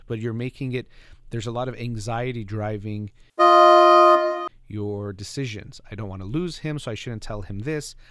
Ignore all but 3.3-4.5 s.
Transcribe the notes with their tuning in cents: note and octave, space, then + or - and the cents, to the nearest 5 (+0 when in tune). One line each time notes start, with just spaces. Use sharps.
F4 +0 D#5 +0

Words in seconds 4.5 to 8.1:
your decisions. I don't want to lose him, so I shouldn't tell him this.